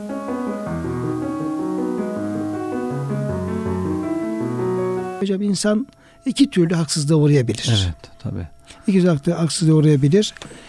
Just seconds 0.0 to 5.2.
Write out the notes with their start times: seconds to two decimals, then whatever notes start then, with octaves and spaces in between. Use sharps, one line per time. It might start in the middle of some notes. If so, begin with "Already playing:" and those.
Already playing: G#3
0.09 C#4
0.28 B3
0.47 G#3
0.66 E2
0.84 B2
1.03 D#3
1.22 C#4
1.40 D#3
1.59 F#3
1.78 B3
1.98 G#3
2.16 G#2
2.35 D#3
2.53 F#4
2.72 B3
2.90 C#3
3.10 G#3
3.29 F#2
3.48 A3
3.65 F#2
3.85 D#3
4.03 E4
4.21 A3
4.40 B2
4.59 F#3
4.78 C#5
4.97 F#4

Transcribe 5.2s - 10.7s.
hocam insan iki türlü haksızlığa uğrayabilir. Evet tabi. İki türlü haksızlığa uğrayabilir.